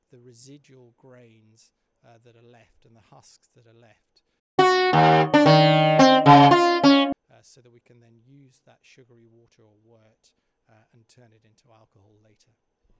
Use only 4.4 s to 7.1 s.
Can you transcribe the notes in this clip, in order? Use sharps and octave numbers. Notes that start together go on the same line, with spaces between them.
F#4
D#2
D4
D#3
C4
C#3
F4
C#4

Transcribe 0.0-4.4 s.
the residual grains uh, that are left and the husks that are left,